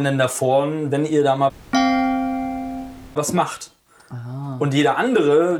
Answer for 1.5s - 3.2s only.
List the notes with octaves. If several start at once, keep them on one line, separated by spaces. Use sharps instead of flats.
C4 F5 G5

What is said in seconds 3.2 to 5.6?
was macht? Und jeder andere,